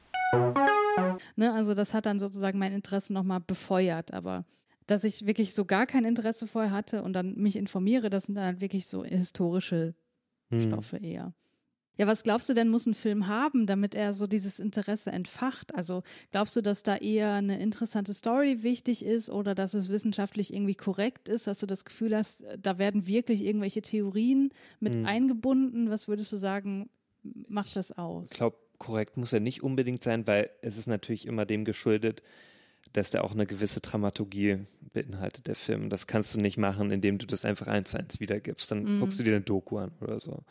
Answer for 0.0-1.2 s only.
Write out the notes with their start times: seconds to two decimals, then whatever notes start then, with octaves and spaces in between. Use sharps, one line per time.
0.14 F#5
0.33 B2
0.56 C#4
0.67 G#4
0.97 F#3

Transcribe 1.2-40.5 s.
ne, also das hat dann sozusagen mein Interesse nochmal befeuert. Aber dass ich wirklich so gar kein Interesse vorher hatte und dann mich informiere, das sind dann halt wirklich so historische hm. Stoffe eher. Ja, was glaubst du denn, muss ein Film haben, damit er so dieses Interesse entfacht? Also glaubst du, dass da eher eine interessante Story wichtig ist oder dass es wissenschaftlich irgendwie korrekt ist, dass du das Gefühl hast, da werden wirklich irgendwelche Theorien mit hm. eingebunden? Was würdest du sagen, macht das aus? Ich glaube, korrekt muss er nicht unbedingt sein, weil es ist natürlich immer dem geschuldet, dass der auch eine gewisse Dramaturgie beinhaltet, der Film. Das kannst du nicht machen, indem du das einfach eins zu eins wiedergibst. Dann mhm. guckst du dir eine Doku an oder so.